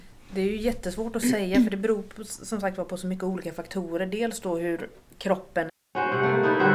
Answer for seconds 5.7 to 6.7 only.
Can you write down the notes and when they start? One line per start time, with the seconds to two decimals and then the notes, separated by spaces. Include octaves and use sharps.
5.95 C#4 F#4 C5
6.12 C3 F#5
6.23 A3 A#3
6.43 D#4 E4 A4 B4
6.60 D3 G3 F#4 C5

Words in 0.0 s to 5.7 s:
Det är ju jättesvårt att säga för det beror på, som sagt på så mycket olika faktorer. Dels då hur kroppen